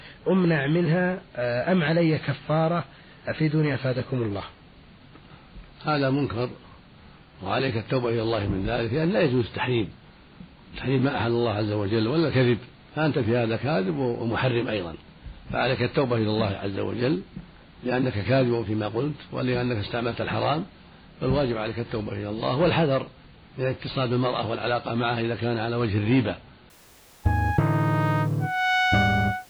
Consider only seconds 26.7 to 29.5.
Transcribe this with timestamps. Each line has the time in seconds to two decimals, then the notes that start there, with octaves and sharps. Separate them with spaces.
27.26 D#2 G#2 G#5
27.58 A2 D3 E3 D#4
28.41 F#5
28.92 D#1 G#2 G3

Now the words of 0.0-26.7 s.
أمنع منها؟ آه، أم علي كفارة؟ أفيدوني أفادكم الله. هذا منكر وعليك التوبة إلى الله من ذلك لأن لا يجوز التحريم. تحريم ما أحل الله عز وجل ولا كذب فأنت في هذا كاذب ومحرم أيضا. فعليك التوبة إلى الله عز وجل لأنك كاذب فيما قلت ولأنك استعملت الحرام فالواجب عليك التوبة إلى الله والحذر من الاتصال بالمرأة والعلاقة معها إذا كان على وجه الريبة